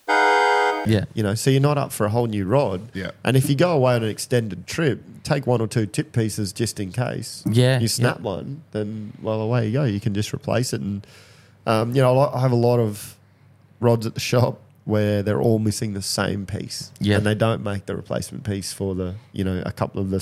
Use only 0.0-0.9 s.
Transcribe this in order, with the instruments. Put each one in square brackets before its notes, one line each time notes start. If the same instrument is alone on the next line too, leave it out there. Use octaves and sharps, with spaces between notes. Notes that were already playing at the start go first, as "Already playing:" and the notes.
[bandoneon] D#4 G#4 B4 F5 F#5 G6